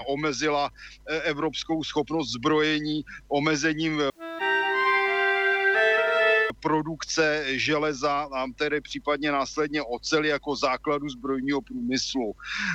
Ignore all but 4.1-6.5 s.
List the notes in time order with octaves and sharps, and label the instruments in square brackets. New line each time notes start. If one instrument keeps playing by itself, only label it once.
[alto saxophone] E4
[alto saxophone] G4 [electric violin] A#5
[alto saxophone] G4
[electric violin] C6
[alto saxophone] G4
[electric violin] F5
[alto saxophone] A4 [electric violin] E5
[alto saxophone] A#4
[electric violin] E5
[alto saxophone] A4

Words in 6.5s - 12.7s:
produkce železa a tedy případně následně oceli jako základu zbrojního průmyslu.